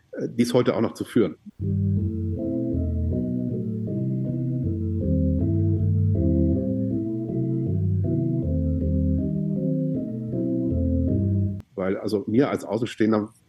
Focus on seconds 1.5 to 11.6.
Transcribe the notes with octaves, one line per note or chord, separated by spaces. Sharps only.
G2 D#3 G3
F#2 E3 A3
B2 A3 C4 E4
E2 B2 A3 D#4
B2 F#3 B3 D#4
A2 F#3 A3
C3 E3 G3 D#4
C3 E3 B3 D#4
F#2 E3 A3
E2 D#3 G3 C4
G2 D#3 A3 E4
G2 D#3 A3
E2 D#3 G3 C4 E4
A2 G3 C4
B2 A3 E4
C3 F#3 A3 E4
G2 D#3 F#3
C3 D#3 F#3 B3 E4
E2 D#3 A3 C4
E2 D#3 G3 C4
D#3 G3 D#4
D#3 F#3 C4
B2 A3 D#4
B2 F#3 C4 E4
E2 B2 A3 C4
G2 E3 G3 D#4